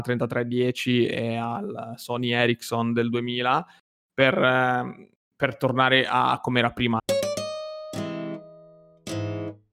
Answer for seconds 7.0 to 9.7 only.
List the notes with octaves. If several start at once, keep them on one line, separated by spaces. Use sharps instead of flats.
C#5
D5
D#5
C3 E3 G#3
G#2 E3 G#3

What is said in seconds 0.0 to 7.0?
3310 e al Sony Ericsson del 2000 per, eh, per tornare a come era prima.